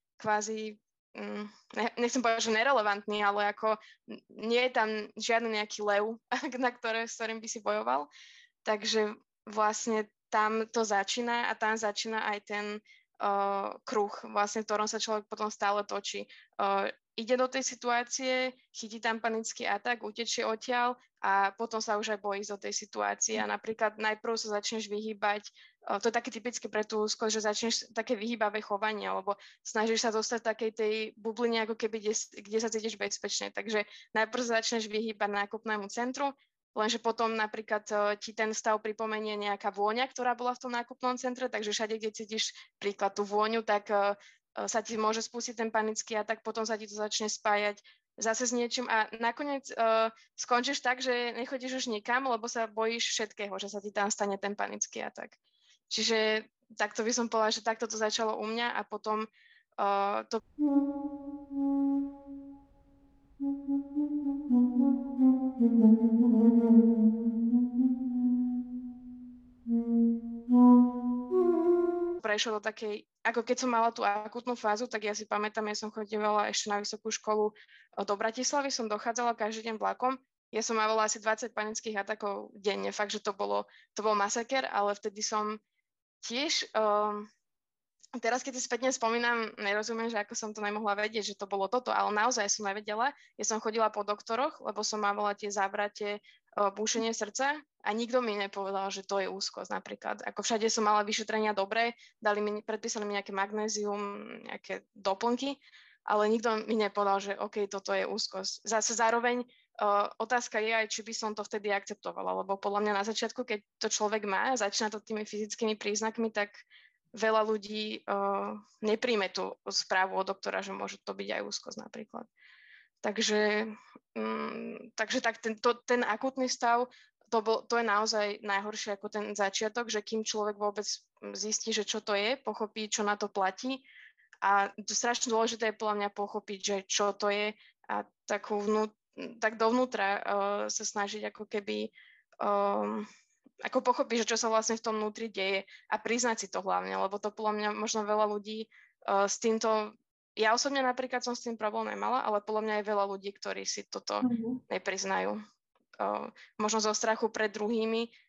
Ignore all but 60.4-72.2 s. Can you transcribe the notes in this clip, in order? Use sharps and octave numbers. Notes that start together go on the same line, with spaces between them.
D4
C#4
C#4
C#4
C#4
D4
C#4
B3
C#4
C4
A#3
A3
A#3
B3
A3
A#3
A#3
A3
A3
A#3
B3
C4
B3
A#3
B3
F#4
F4
E4
F4